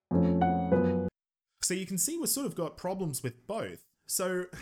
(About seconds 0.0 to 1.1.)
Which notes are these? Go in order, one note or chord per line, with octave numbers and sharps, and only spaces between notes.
F2 F3 A3 C#4
F#5
F#2 F3 B3 B4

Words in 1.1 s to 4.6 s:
So you can see we've sort of got problems with both. So